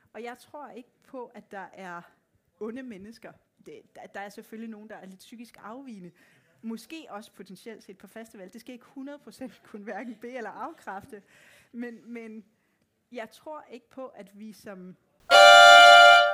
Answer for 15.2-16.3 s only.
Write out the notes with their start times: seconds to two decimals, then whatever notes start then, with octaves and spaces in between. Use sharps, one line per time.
15.31 D5 F5 G5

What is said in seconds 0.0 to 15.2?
Og jeg tror ikke på, at der er onde mennesker. Det, der, der er selvfølgelig nogen, der er lidt psykisk afvigende. Måske også potentielt set på festival. Det skal ikke 100% kunne hverken bede eller afkræfte. Men, men jeg tror ikke på, at vi som